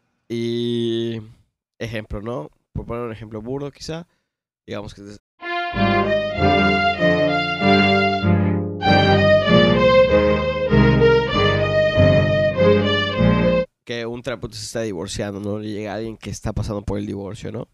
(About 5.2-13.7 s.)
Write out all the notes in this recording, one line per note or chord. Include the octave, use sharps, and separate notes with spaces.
F4
G#1 G#2 G3 F4
D#5
F2 D3 G3 F5
F2 D3 F3 D#5
F5
G2 D3 G3 F5
G2 F3 G#3
G1 F2 D#3 G3 G5
D#5
C2 A#2 F3 G#3 D5
C5
D#2 D#3 G#3 C5
C2 C3 D#3 G#3 A#4
A#4
G1 G2 D#3 G#3 D5
D#5
G1 F2 C3
G2 F3 G#3 C5
D5
A#1 A#2 F3 G#3 C5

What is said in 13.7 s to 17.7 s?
que un terapeuta se está divorciando, ¿no? Le llega alguien que está pasando por el divorcio, ¿no?